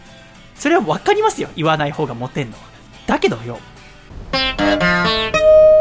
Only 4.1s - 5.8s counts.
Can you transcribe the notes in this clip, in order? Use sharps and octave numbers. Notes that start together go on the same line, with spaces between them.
C4
G2
F3
A3
D#5